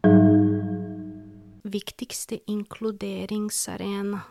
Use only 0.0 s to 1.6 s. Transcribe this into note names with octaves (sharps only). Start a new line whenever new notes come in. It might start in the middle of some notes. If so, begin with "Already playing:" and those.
G#2 F#3 G3 D#4 G#4